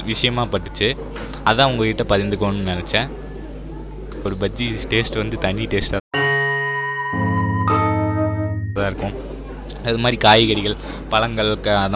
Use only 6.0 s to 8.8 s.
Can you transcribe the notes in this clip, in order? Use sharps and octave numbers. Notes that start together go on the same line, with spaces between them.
C#3 B5 A#6 F7 F#7
F2 G#2
D#4 A4 D#6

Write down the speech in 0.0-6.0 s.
விஷயமா பட்டுச்சு. அதான் உங்ககிட்ட பகிர்ந்துக்கணும்னு நினச்சேன். ஒரு பஜ்ஜி டேஸ்ட் வந்து தனி டேஸ்ட்டாக